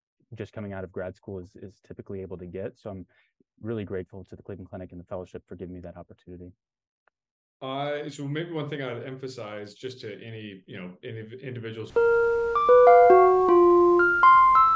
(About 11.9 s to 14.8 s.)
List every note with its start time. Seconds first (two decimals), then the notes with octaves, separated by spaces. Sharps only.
11.96 A#4
12.55 D6
12.69 B4
12.87 F5
13.10 F#4
13.49 F4
13.99 F6
14.23 C6
14.55 E6